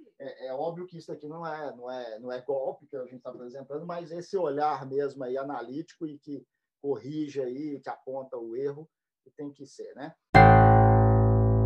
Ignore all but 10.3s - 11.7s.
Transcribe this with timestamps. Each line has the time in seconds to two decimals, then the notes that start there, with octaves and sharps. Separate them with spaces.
10.34 A1 F#5 G5 C7